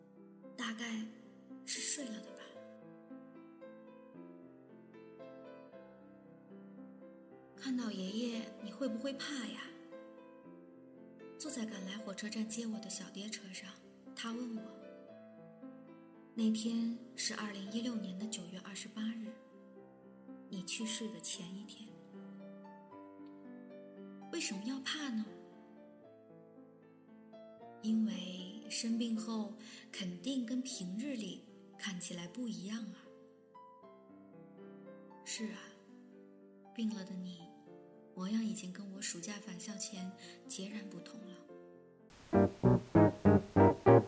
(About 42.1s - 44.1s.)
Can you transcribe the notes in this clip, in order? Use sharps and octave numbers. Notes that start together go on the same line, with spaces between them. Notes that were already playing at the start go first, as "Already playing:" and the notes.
G2 G3 A#3 E4
B1 B2 G3
G#2 E3 G#3 D#4
G2 D#3 G#3
G2 G3 B3 E4 A#4
A#2 A#3 C#4 G4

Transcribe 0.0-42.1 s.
大概是睡了的吧。看到爷爷，你会不会怕呀？坐在赶来火车站接我的小爹车上，他问我：“那天是二零一六年的九月二十八日，你去世的前一天。”为什么要怕呢？因为生病后肯定跟平日里看起来不一样啊。是啊，病了的你，模样已经跟我暑假返校前截然不同了。